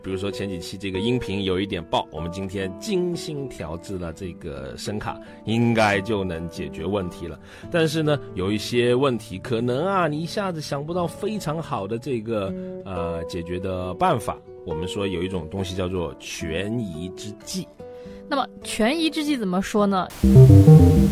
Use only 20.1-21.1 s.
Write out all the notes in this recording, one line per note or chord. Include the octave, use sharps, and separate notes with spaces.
C2
C3
G2
D#3
F2
C2